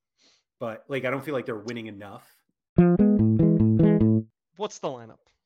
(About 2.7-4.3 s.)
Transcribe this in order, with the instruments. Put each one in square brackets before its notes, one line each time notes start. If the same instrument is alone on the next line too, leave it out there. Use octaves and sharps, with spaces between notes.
[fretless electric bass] F3
G#3 B3
A2
E3 G#3
A2
E3 G#3
A2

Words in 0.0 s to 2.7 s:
but like, I don't feel like they're winning enough.